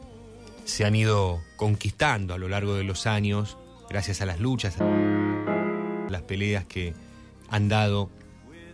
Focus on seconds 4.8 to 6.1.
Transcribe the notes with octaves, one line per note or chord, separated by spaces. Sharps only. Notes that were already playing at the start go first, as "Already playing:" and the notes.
Already playing: G#2 F3 G#3
F3 G#3 E4 G#4